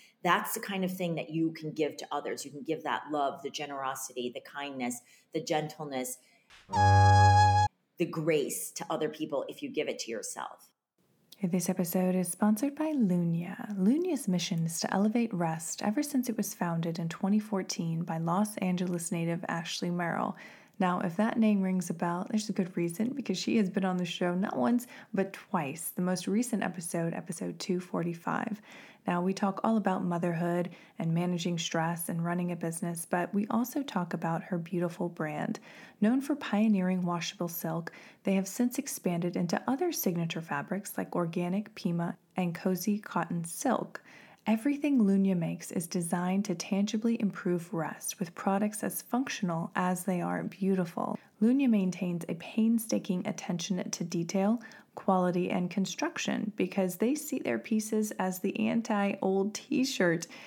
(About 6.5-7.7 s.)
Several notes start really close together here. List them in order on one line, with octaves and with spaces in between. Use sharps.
G2 A#5 G#5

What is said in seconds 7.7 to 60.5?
the grace to other people if you give it to yourself. This episode is sponsored by Lunya. Lunya's mission is to elevate rest ever since it was founded in 2014 by Los Angeles native Ashley Merrill. Now, if that name rings a bell, there's a good reason because she has been on the show not once, but twice. The most recent episode, episode 245. Now, we talk all about motherhood and managing stress and running a business, but we also talk about her beautiful brand. Known for pioneering washable silk, they have since expanded into other signature fabrics like organic Pima and cozy cotton silk. Everything Lunya makes is designed to tangibly improve rest with products as functional as they are beautiful. Lunya maintains a painstaking attention to detail, quality, and construction because they see their pieces as the anti old t shirt.